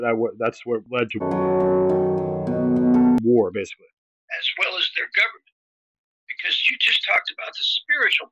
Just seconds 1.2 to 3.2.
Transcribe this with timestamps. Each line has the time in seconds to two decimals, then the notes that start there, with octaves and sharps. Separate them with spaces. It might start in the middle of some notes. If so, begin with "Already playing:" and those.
Already playing: F#2 D#3 A4 B4
1.31 F#3
1.60 F#2
1.89 D#3
2.18 F#3
2.47 B2
2.76 B2
2.94 A4